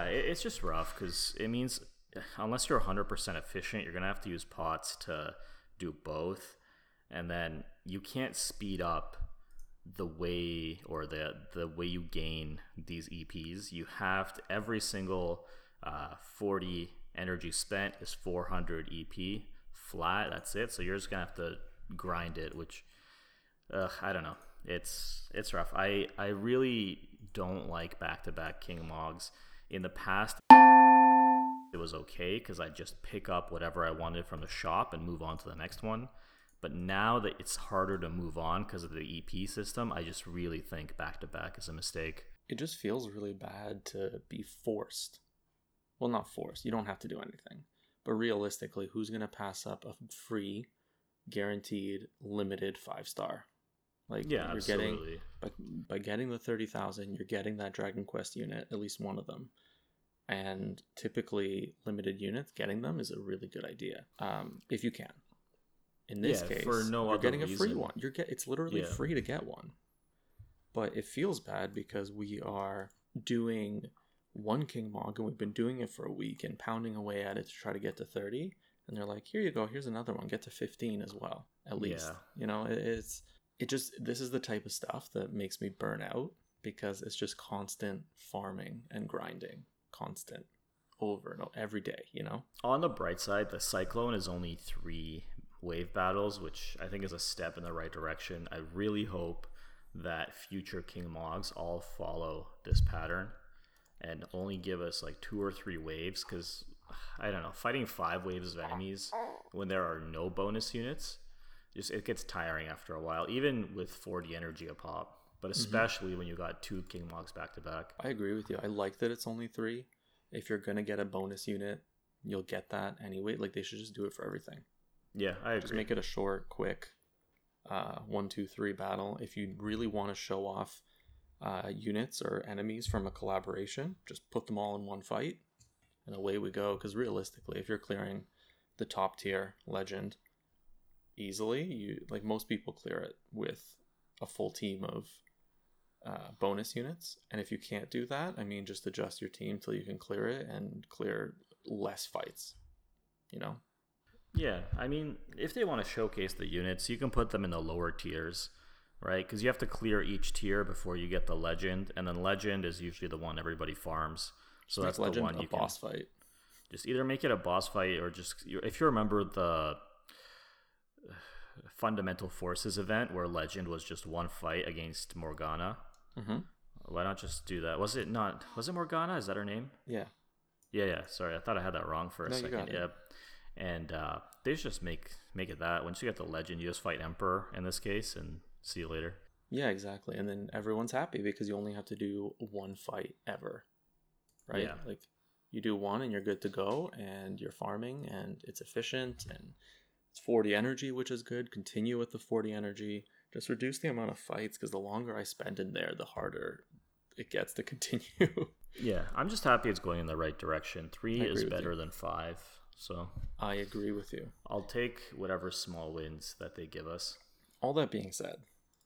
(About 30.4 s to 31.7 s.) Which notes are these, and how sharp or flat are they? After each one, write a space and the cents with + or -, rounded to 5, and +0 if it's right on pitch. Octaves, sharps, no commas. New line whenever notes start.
C4 +0 A5 +15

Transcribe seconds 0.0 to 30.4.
it, it's just rough because it means unless you're 100% efficient, you're going to have to use pots to do both. And then you can't speed up the way or the the way you gain these EPs. You have to every single uh, 40 energy spent is 400 EP flat. That's it. So you're just gonna have to grind it, which Ugh, I don't know. It's it's rough. I I really don't like back to back King Mogs. In the past,